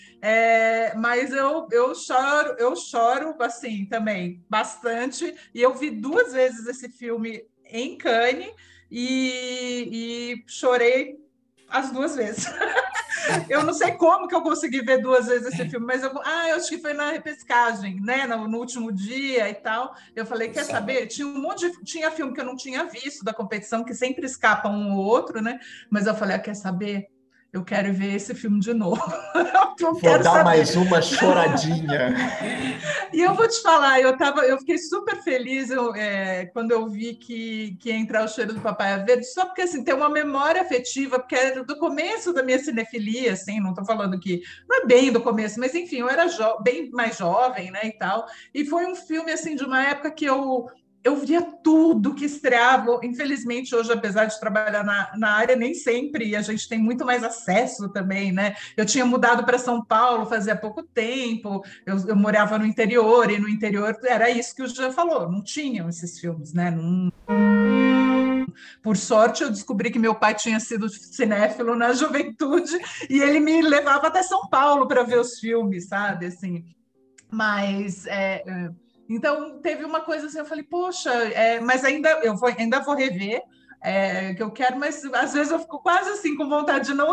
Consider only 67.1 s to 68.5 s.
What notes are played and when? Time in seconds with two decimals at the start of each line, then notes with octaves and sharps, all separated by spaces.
67.29 G#3 A#4
67.65 C4